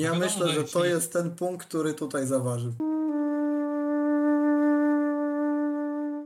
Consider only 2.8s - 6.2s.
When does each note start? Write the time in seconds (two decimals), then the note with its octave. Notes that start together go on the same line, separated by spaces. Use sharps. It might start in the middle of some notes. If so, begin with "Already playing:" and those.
Already playing: D#4
3.09 D4